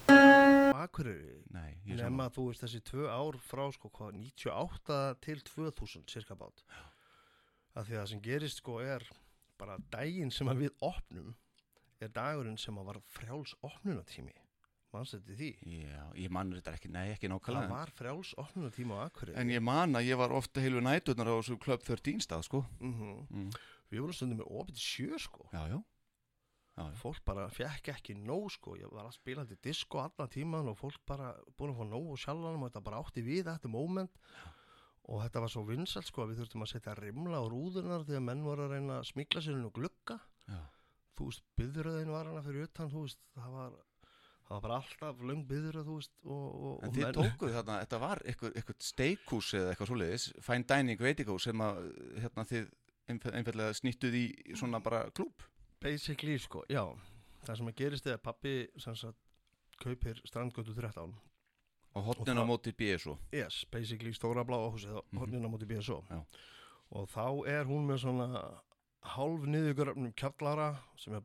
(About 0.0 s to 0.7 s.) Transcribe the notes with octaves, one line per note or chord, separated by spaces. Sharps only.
C#4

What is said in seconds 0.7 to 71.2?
Akureyri nema þú veist þessi tvö ár frá sko hvað, 98 til 2000 cirka bát. Að því að það sem gerist sko er bara daginn sem við opnum er dagurinn sem að var frjáls opnunatími mannst þetta því? Já, ég man þetta ekki, nei ekki það nákvæmlega var frjáls opnunatími á Akureyri. En ég man að ég var ofta heilu næturnar á þessu Club 13 stað, sko. Mhm. mm. Við vorum stundum með opið sjö sko. Já, já. Já. Fólk bara fekk ekki nóg sko. Ég var að spila til disco allan tíman og fólk bara búin að fá nóg og sjálfanum og þetta bara átti við þetta moment. Og þetta var svo vinsalt sko að við þurftum að setja rimla á rúðunar þegar menn voru að reyna að smikla sér og glugga. Já. Þú veist, byðröðin var hana fyrir utan þú veist, það var það var bara alltaf löng byðröð þú veist og, og, En og þið tókuð þarna, þetta var eitthvað, steakhús eða eitthvað svoleiðis, fine dining veitingahús sem að hérna þið einf- einfallega snýttuð í svona bara klúb. basically sko, já það sem að gerist er að pappi sem sagt kaupir strandgötu 13 Á hotnin á það- móti BSO. Yes, basically stóra bláa húsið á Mhm. hornina móti BSO Já. og þá er hún með svona hálf niðurgröfnum kjallara sem er